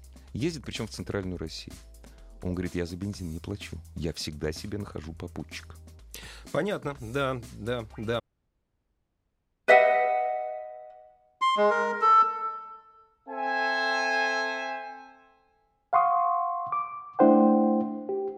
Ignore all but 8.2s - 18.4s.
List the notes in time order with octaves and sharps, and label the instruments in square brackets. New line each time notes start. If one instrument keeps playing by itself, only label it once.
[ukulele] B4 D#5 E5 F#5
[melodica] C6
G#3
A#4
A4
[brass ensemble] C4 A4 C5 E5 G#5
[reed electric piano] F5 F#5 C6 C#6 D#6
D6
A3 D4 E4 C5 F#5 G5
G4